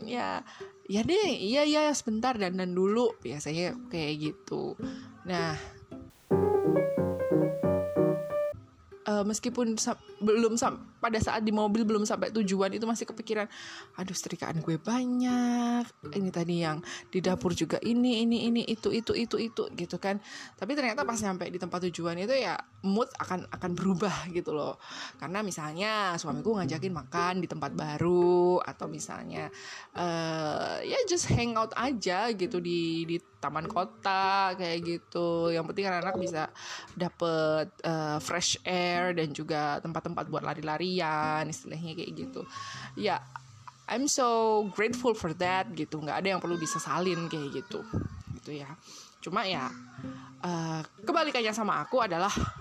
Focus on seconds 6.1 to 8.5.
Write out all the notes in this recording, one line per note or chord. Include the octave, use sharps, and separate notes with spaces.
F#2 G4
G#4
G4
D#3 F#3
C#5
F#2 C5
C5
D#3 F#3
C#5
F#2 D5
D#3 F#3 D5
D5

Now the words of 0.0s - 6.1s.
Ya ya deh iya iya sebentar dan dan dulu. Biasanya kayak gitu. Nah